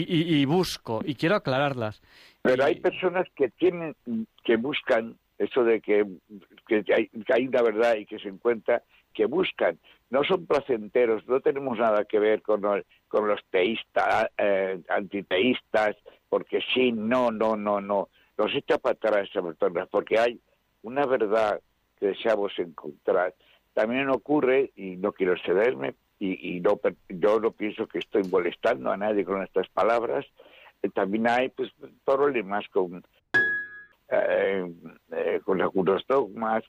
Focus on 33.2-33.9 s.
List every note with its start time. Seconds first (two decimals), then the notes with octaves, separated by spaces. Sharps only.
33.34 G#6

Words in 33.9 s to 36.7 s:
eh, eh, con algunos dogmas